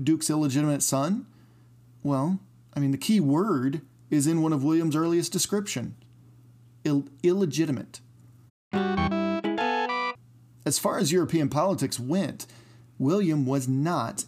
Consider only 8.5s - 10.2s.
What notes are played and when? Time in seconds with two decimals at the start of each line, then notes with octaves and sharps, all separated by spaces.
8.73 G2 G3 F#4 G4
8.97 E2 G5 C#6
9.11 E4
9.44 G#3 E4
9.58 B3 A4 F5 G#5
9.89 B5 D6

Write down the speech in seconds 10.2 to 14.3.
As far as European politics went, William was not